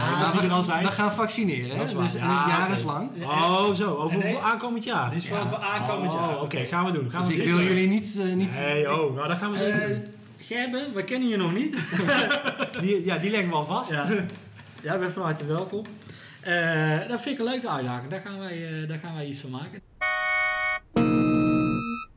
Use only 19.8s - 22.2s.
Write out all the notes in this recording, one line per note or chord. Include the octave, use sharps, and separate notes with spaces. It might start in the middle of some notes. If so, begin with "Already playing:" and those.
D#5 F#5 C#6
B1 C#3 F3 A#3 D#4 D#6 E6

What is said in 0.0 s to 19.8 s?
Ja, die er al zijn. We gaan vaccineren, hè? dus ja. Okay. Oh, zo. Over nee, aankomend jaar. Dit is gewoon voor aankomend oh, jaar. Oké, okay, gaan we doen. Gaan dus we ik wil jullie niet... Uh, niet nee, oh, nou dat gaan we zeker uh, doen. Gerben, we kennen je nog niet. die, ja, die leggen we al vast. Ja, ja bent van harte welkom. Uh, dat vind ik een leuke uitdaging. Daar gaan wij, uh, daar gaan wij iets van maken.